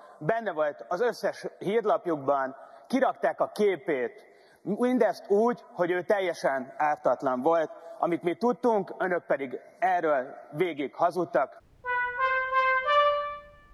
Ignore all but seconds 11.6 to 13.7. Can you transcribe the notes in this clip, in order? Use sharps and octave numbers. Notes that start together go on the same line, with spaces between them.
B4
C5
C5
D5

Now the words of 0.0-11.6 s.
benne volt az összes hírlapjukban, kirakták a képét, mindezt úgy, hogy ő teljesen ártatlan volt, amit mi tudtunk, önök pedig erről végig hazudtak,